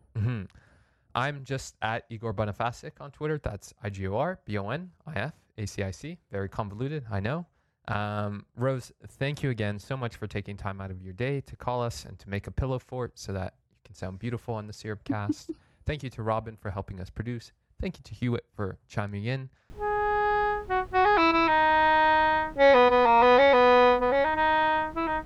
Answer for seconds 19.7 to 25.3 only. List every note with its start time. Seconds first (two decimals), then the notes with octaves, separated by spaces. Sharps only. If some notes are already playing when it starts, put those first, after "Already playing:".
19.75 G#4
20.69 F#4
20.93 F#4
21.05 G#4
21.17 E4
21.33 E4
21.48 D#4
22.58 C#4
22.74 B3
22.90 B3
23.06 A#3
23.22 B3
23.38 C#4
23.53 B3
24.01 B3
24.12 C#4
24.25 D#4
24.36 D#4
24.96 E4
25.07 D#4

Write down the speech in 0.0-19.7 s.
hmm I'm just at Igor Bonifacic on Twitter. That's I G O R B O N I F A C I C. Very convoluted, I know. Um, Rose, thank you again so much for taking time out of your day to call us and to make a pillow fort so that you can sound beautiful on the Syrup Cast. thank you to Robin for helping us produce. Thank you to Hewitt for chiming in.